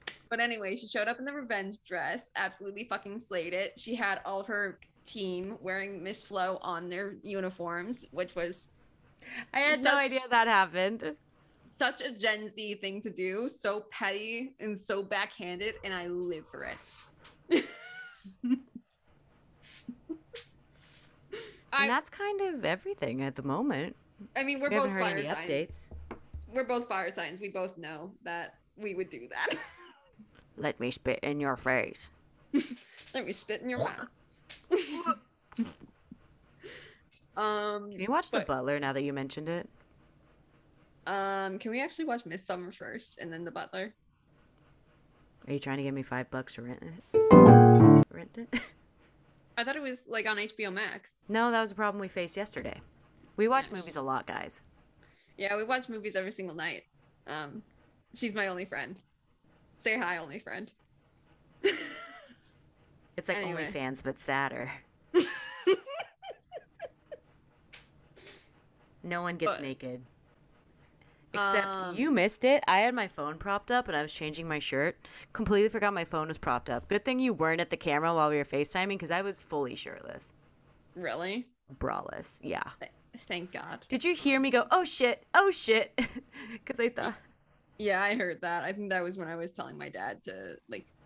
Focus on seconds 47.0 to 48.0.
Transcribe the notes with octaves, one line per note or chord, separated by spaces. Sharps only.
A4
A#1 G3 B3 B4 C6
A#2 G#4 F#5 G5
A2 D3